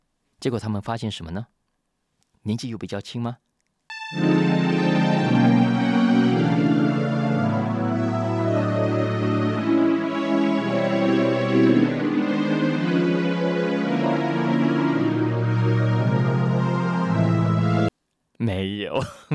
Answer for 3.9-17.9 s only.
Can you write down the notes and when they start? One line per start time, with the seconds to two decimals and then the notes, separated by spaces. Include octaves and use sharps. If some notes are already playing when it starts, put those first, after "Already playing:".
Already playing: A5
4.10 D3 F3 G#3 C4 D#4
4.64 G5
5.18 B2 F#3 A#3 C#4
5.71 F#5
6.26 C#3 E3 A3 D4 F5
7.34 A2 F#3 B3 E4
7.87 E5
8.40 A2 F#3 A3 D4 D#5
9.48 E3 G#3 C#4 E4
10.02 C#5
10.56 B2 G3 C4 E4
11.64 D#3 G#3 B3 D4
12.18 C5
12.72 F3 G#3 C#4 B4
13.26 B4
13.79 D3 F3 A#3 C#4 E4 A#4
14.88 A#2 F#3 A#3 D#4
15.42 A#4
15.95 C3 F3 G#3
16.49 C5
17.02 A2 E3 G#3 E5
17.57 F5